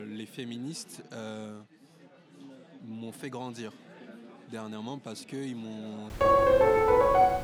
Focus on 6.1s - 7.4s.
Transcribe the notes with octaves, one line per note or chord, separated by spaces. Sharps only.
C#5
C#5
C5
A4
A4
B4
C#5
F#5